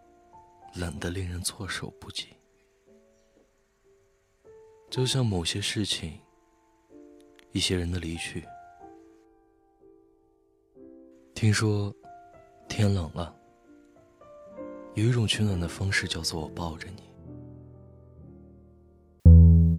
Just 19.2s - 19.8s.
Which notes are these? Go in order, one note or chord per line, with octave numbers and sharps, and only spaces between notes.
E2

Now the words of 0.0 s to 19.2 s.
冷得令人措手不及。就像某些事情。一些人的离去，听说天冷了，有一种取暖的方式叫做我抱着你。